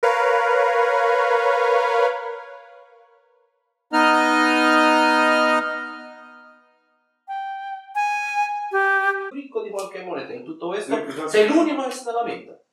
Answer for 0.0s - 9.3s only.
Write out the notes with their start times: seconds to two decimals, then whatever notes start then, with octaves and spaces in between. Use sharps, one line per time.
0.03 A#4 B4 C#5 F5
3.93 B3 D#4 D#5 F6
7.28 G5
7.95 G#5
8.72 G4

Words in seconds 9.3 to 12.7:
ricco di qualche moneta? In tutto questo più- sei l'unico che se ne lamenta.